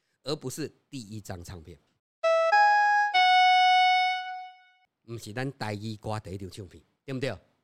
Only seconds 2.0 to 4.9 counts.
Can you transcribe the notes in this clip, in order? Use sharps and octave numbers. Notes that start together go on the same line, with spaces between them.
E5
G#5
F#5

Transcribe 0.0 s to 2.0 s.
而不是第一张唱片。